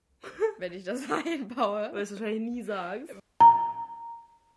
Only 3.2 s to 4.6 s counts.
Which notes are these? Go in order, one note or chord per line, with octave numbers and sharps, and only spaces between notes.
A#5